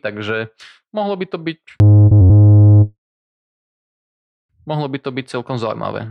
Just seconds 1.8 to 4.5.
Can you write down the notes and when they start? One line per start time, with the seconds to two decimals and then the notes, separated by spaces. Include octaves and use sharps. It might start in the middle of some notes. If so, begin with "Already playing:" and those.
Already playing: G#2
2.11 G#2
2.21 F#2
2.30 G#2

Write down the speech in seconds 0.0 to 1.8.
takže mohlo by to byť,